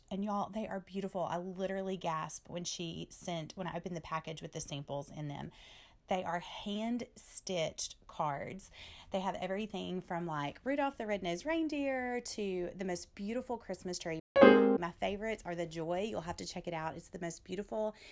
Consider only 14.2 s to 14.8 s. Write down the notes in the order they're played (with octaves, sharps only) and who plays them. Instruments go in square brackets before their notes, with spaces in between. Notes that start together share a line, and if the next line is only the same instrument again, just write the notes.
[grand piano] C#5
[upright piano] G#3 C4 G4 A#4 [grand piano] G#4 C5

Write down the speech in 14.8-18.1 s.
My favorites are the Joy. You'll have to check it out. It's the most beautiful